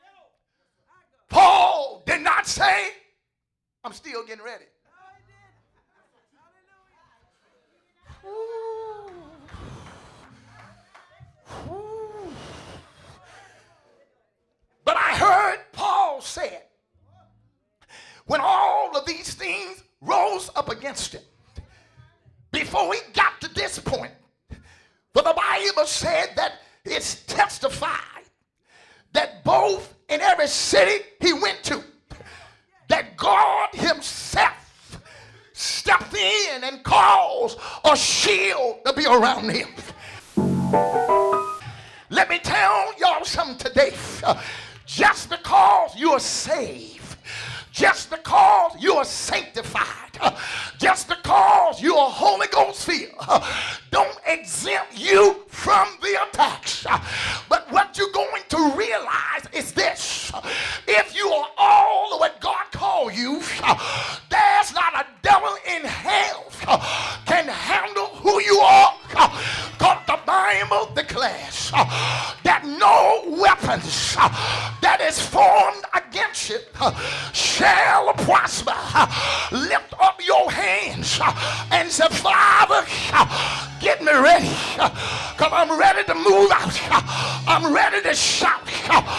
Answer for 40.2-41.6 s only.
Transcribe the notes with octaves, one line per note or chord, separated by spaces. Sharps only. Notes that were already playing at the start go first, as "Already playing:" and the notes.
F#1 B1
B4 D5 F5 G5 A5
A#4 F#5 G5 A5
G4 D#5 E5 B5
D#6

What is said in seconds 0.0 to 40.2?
Paul did not say, I'm still getting ready. But things rose up against him, before he got to this point. For the Bible said that it's testified that both in every city he went to, that God himself stepped in and caused a shield to be around him.